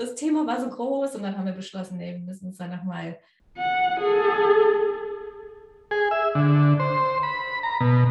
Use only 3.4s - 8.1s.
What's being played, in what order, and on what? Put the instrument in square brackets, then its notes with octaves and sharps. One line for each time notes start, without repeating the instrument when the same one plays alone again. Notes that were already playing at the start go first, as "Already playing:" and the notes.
[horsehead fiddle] F#5
G#4 A4
[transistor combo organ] G#4
E5
D3
C5
B5
A#5
B2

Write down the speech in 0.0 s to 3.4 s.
das Thema war so groß und dann haben wir beschlossen, nee, wir müssen uns da nochmal